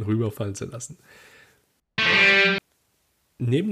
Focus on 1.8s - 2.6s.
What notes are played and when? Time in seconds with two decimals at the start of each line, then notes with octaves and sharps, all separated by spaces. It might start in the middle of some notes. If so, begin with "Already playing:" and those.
1.99 A3
2.05 F3
2.12 G3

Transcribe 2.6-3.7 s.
Neben